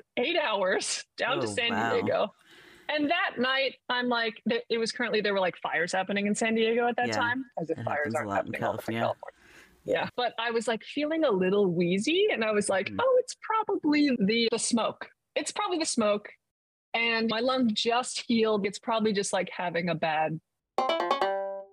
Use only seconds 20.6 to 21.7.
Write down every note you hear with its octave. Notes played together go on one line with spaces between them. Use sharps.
C4
E4
F3
C#4
G3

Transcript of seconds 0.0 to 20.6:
eight hours down oh, to San wow. Diego. And that night, I'm like, it was currently, there were like fires happening in San Diego at that yeah, time, as if fires aren't happening in California. California. Yeah. But I was like feeling a little wheezy and I was like, mm. oh, it's probably the, the smoke. It's probably the smoke. And my lung just healed. It's probably just like having a bad